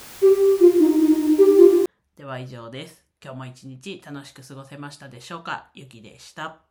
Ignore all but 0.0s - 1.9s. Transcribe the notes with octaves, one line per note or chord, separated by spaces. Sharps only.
G4
F4
D#4
D#4
D#4
G4
F4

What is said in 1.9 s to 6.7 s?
では以上です。今日も一日楽しく過ごせましたでしょうか？ゆきでした。